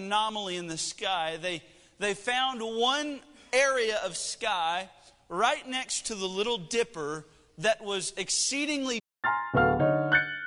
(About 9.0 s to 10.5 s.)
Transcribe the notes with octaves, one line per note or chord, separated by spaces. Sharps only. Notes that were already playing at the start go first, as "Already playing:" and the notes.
G#5 A#5 C6 F6 A6
D1 B3 F#4 A4 F5 F6
D3 D#4 C#5
F#6 G6 A6 C#7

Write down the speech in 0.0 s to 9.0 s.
anomaly in the sky. They, they found one area of sky right next to the Little Dipper that was exceedingly